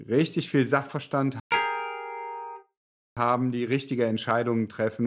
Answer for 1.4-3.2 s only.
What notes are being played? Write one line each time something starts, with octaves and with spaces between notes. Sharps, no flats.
G4 G#4 A#4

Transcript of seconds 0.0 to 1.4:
richtig viel Sachverstand